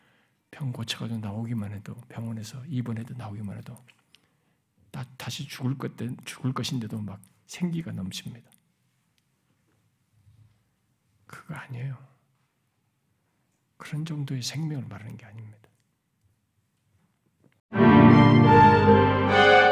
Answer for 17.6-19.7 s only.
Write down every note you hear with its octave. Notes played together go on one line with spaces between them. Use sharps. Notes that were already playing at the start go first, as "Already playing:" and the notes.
F#2 A#2 D3 G3 A3
G1 C6
G1 G#3 A#4 A5
G3 C4
G#4 C5 D5 F#5 G5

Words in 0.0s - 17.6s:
병 고쳐가지고 나오기만 해도 병원에서 입원해도 나오기만 해도 다, 다시 죽을 것 죽을 것인데도 막 생기가 넘칩니다. 그거 아니에요. 그런 정도의 생명을 말하는 게 아닙니다.